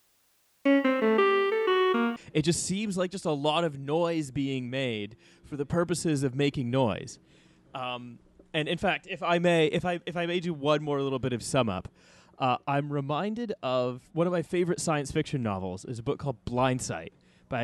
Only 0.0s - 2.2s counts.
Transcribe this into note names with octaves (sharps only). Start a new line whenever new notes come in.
C#4
C4
A3
G4
A4
F#4
A#3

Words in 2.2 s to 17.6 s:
It just seems like just a lot of noise being made for the purposes of making noise. Um, and in fact, if I may, if I if I may do one more little bit of sum up, uh, I'm reminded of one of my favorite science fiction novels is a book called Blindsight by